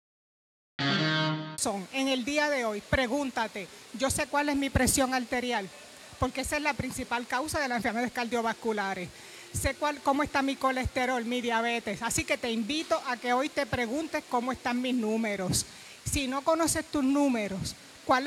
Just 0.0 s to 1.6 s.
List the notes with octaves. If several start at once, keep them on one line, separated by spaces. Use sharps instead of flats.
C#3
G3
D#3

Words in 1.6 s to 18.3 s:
son, en el día de hoy, pregúntate, yo sé cuál es mi presión arterial, porque esa es la principal causa de las enfermedades cardiovasculares. Sé cuál, cómo está mi colesterol, mi diabetes. Así que te invito a que hoy te preguntes cómo están mis números. Si no conoces tus números, cuál